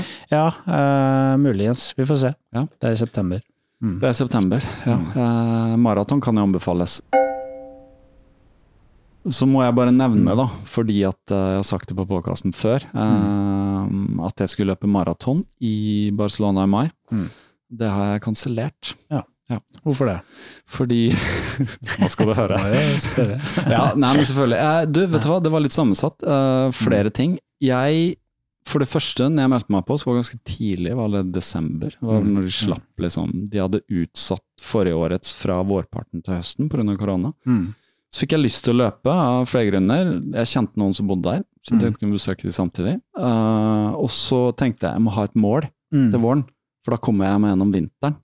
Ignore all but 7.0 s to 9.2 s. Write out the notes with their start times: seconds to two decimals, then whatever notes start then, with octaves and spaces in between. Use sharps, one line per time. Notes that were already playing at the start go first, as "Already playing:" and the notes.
7.13 C#4 C5 E5 G5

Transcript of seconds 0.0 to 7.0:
Ja. eh, muligens. Vi får se. Ja. Det er i september. Mm. Det er september, ja. Eh, maraton kan jo anbefales.